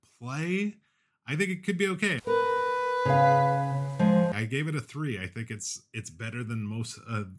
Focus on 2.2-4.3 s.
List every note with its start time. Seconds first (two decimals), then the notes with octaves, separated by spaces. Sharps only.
2.27 A#4 B4
3.05 C#3 F5
3.99 F3 G#3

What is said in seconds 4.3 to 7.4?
I gave it a three. I think it's it's better than most uh,